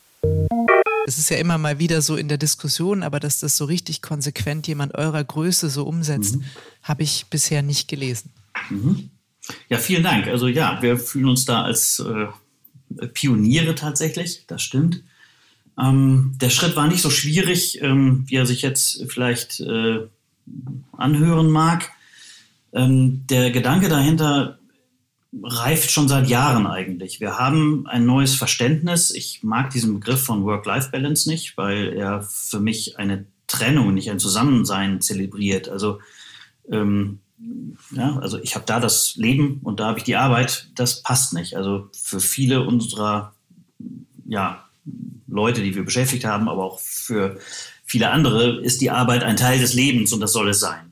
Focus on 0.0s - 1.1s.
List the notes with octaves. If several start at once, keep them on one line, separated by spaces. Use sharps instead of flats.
F#2 D#3
A#3
F#4 G4 A#4 D#5 E5 G5
A4 G#5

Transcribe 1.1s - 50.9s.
Das ist ja immer mal wieder so in der Diskussion, aber dass das so richtig konsequent jemand eurer Größe so umsetzt, mhm. habe ich bisher nicht gelesen. Mhm. Ja, vielen Dank. Also ja, wir fühlen uns da als äh, Pioniere tatsächlich, das stimmt. Ähm, der Schritt war nicht so schwierig, ähm, wie er sich jetzt vielleicht äh, anhören mag. Ähm, der Gedanke dahinter reift schon seit Jahren eigentlich. Wir haben ein neues Verständnis. Ich mag diesen Begriff von Work-Life-Balance nicht, weil er für mich eine Trennung, nicht ein Zusammensein zelebriert. Also, ähm, ja, also ich habe da das Leben und da habe ich die Arbeit. Das passt nicht. Also für viele unserer ja, Leute, die wir beschäftigt haben, aber auch für viele andere ist die Arbeit ein Teil des Lebens und das soll es sein.